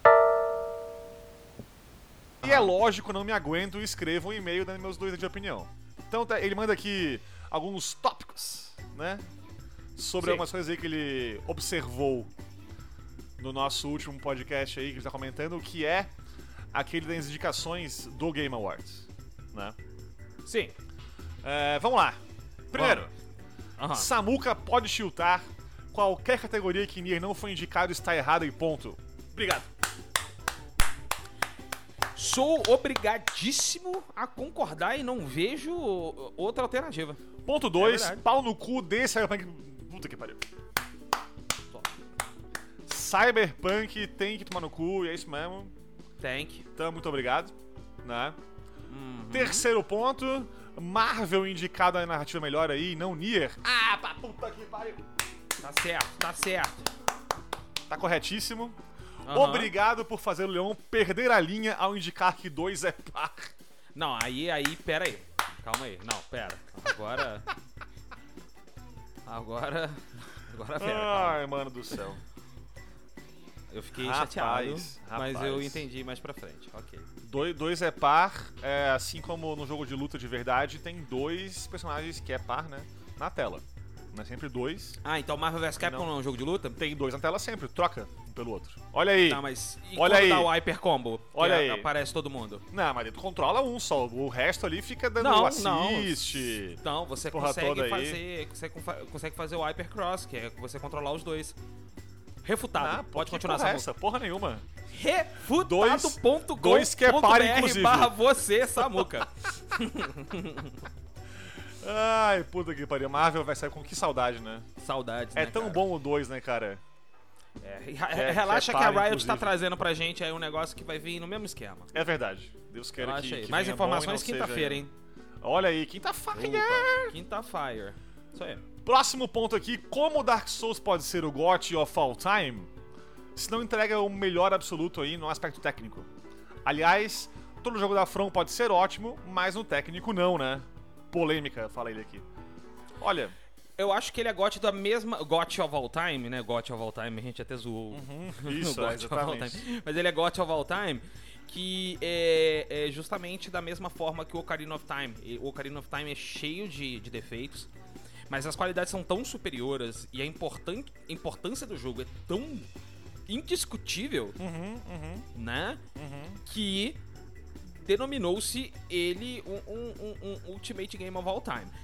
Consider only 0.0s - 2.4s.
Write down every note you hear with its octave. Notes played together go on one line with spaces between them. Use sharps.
A#4 D5 E5 A5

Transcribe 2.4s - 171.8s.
E é lógico, não me aguento e escrevo um e-mail dando meus dois de opinião. Então tá, ele manda aqui alguns tópicos, né? Sobre Sim. algumas coisas aí que ele observou no nosso último podcast aí que ele tá comentando, que é aquele das indicações do Game Awards, né? Sim. É, vamos lá. Primeiro, Aham. Samuka pode chutar qualquer categoria que Nier não foi indicado está errado e ponto. Obrigado. Sou obrigadíssimo a concordar e não vejo outra alternativa. Ponto 2, verdade. pau no cu desse Cyberpunk. Puta que pariu. Cyberpunk tem que tomar no cu, e é isso mesmo. Tank. Então, muito obrigado. Né? Terceiro ponto, Marvel indicado a narrativa melhor aí, não Nier. Ah, pra puta que pariu. Tá certo, tá certo. Tá corretíssimo. Aham. Obrigado por fazer o Leão perder a linha ao indicar que dois é par. Não, aí, aí, pera aí. Calma aí. Não, pera. Agora. Agora. Agora pera. calma. Ai, mano do céu. Eu fiquei Rapaz, chateado, mas rapaz. eu entendi mais pra frente. Ok. Dois, dois é par, é, assim como no jogo de luta de verdade, tem dois personagens que é par, né? Na tela. Não é sempre dois. Ah, então Marvel vs Capcom Não. não é um jogo de luta? Tem dois na tela sempre, troca um pelo outro. Olha aí. Tá, mas. E Olha aí. dá o Hyper Combo? Olha aí. Aparece todo mundo. Não, mas tu controla um só. O resto ali fica dando Não, assist. Não, você Porra toda consegue fazer. Você consegue fazer o Hypercross, que é você controlar os dois. Refutado. Ah, Pode continuar Samuca. essa? Porra nenhuma. Refutado.com. dois que é barra você, Samuca. Ai, puta que pariu. Marvel vai sair com que saudade, né? Saudades, É né, tão cara? bom o 2, né, cara? É, re- é relaxa que, par, a Riot inclusive. tá trazendo pra gente aí um negócio que vai vir no mesmo esquema. É verdade. Deus queira Relaxa que, aí. que Mais informações quinta-feira, hein? Olha aí, quinta-feira. Opa, Quinta Fire. Isso aí. Próximo ponto aqui, como Dark Souls pode ser o GOT of all time se não entrega o melhor absoluto aí no aspecto técnico? Aliás, todo jogo da From pode ser ótimo, mas no técnico não, né? Polêmica, fala ele aqui. Olha, Eu acho que ele é GOT da mesma. GOT of all time, né? GOT of all time, a gente até zoou. no isso, GOT of all exatamente. time. Mas ele é GOT of all time, que é, é justamente da mesma forma que o Ocarina of Time. O Ocarina of Time é cheio de, de defeitos, mas as qualidades são tão superiores e a importan importância do jogo é tão indiscutível, Uhum, né? Que denominou-se ele um, um- um- um Ultimate Game of All Time.